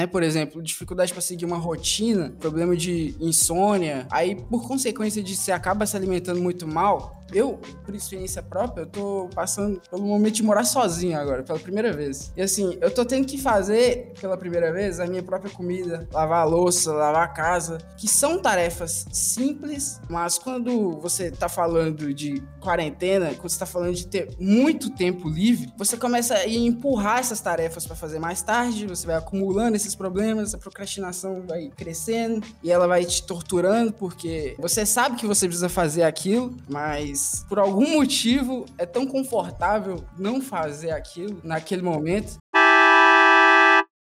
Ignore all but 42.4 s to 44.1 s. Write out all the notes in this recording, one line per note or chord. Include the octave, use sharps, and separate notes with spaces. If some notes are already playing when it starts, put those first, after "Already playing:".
E4 G4 G#5 A5 B5